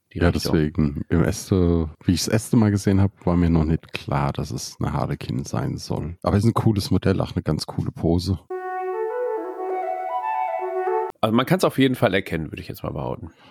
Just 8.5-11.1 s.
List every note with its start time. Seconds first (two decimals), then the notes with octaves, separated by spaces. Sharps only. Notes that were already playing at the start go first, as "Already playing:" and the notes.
Already playing: F#4
8.92 A4
9.10 B4
9.27 A4
9.37 E4
9.45 F#4
9.56 F#4
9.70 F#5
9.83 E5
9.96 F#5
10.09 B5
10.21 A5
10.34 F#5
10.48 E5
10.61 F#4
10.73 F#4
10.87 A4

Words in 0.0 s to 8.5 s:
Ja, deswegen. Im erste, wie ich das erste Mal gesehen habe, war mir noch nicht klar, dass es eine Harlekin sein soll. Aber es ist ein cooles Modell, auch eine ganz coole Pose.